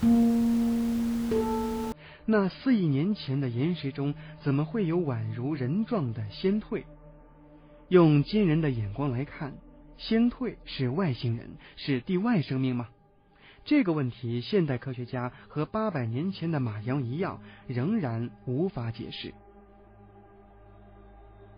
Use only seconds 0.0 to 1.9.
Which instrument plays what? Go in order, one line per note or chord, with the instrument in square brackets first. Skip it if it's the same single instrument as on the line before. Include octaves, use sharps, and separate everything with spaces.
[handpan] A#3
A4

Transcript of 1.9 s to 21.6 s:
那四亿年前的岩石中，怎么会有宛如人状的仙退？用今人的眼光来看，仙退是外星人，是地外生命吗？这个问题，现代科学家和八百年前的马阳一样，仍然无法解释。